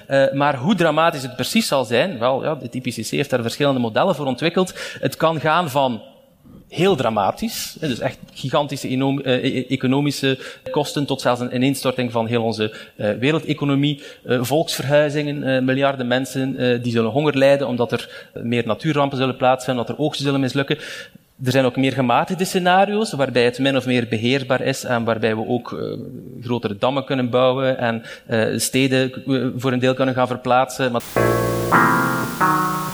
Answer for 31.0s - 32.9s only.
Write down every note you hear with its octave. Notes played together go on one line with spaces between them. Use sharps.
A#1 A3 E4 G#4
C3 E3 F3 A3 A#3 C4
D#3 F#3